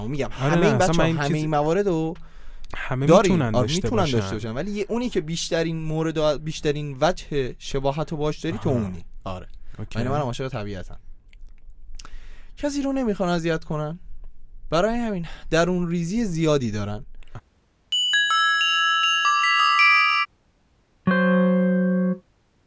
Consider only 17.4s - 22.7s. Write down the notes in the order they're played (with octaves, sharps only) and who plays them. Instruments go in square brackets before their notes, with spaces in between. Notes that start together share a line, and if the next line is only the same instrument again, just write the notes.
[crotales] F#7
G#6
E6
F7
F7
D6
B6
D#6
D7
[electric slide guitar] F#3 C5